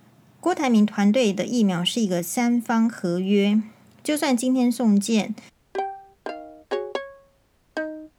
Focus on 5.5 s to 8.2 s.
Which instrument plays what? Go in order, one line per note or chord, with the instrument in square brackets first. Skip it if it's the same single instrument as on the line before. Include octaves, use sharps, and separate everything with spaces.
[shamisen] G4 G5
D#3 F5
F#4 G#4 C#5
C#5
D#4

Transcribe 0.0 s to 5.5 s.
郭台铭团队的疫苗是一个三方合约，就算今天送件，